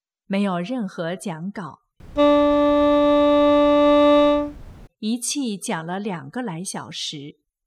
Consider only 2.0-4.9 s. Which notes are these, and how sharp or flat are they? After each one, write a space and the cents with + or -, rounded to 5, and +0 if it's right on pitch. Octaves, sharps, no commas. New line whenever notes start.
D4 -10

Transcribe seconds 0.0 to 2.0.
没有任何讲稿，